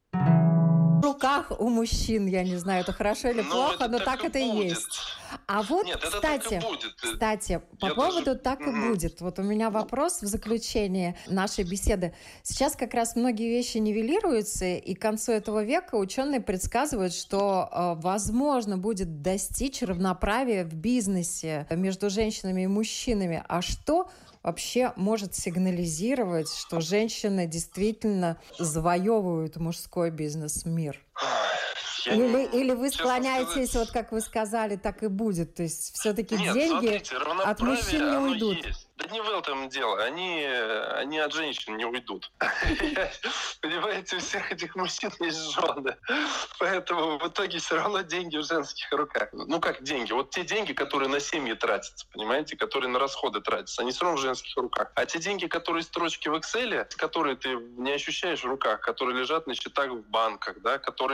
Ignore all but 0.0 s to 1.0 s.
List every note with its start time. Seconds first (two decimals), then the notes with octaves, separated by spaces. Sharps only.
0.13 F#3
0.20 C#3
0.26 E3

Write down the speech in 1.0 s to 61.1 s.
руках у мужчин, я не знаю, это хорошо или ну, плохо, но так, так это и будет. есть. А вот, Нет, кстати, кстати, по я поводу даже... так и будет. Вот у меня вопрос в заключении нашей беседы. Сейчас как раз многие вещи нивелируются, и к концу этого века ученые предсказывают, что э, возможно будет достичь равноправия в бизнесе между женщинами и мужчинами. А что вообще может сигнализировать, что женщины действительно завоевывают мужской бизнес-мир? Или, или вы склоняетесь, сказать... вот как вы сказали, так и будет. То есть все-таки деньги смотрите, от мужчин не уйдут. Есть. Да не в этом дело. Они, они от женщин не уйдут. Понимаете, у всех этих мужчин есть жены. Поэтому в итоге все равно деньги в женских руках. Ну как деньги? Вот те деньги, которые на семьи тратятся, понимаете, которые на расходы тратятся, они все равно в женских руках. А те деньги, которые строчки в Excel, которые ты не ощущаешь в руках, которые лежат на счетах в банках, да, которые